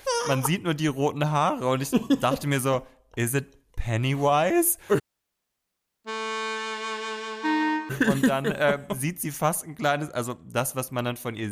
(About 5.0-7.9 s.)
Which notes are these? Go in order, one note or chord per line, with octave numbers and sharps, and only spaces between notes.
A3
D#4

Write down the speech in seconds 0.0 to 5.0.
man sieht nur die roten Haare und ich dachte mir so, is it Pennywise?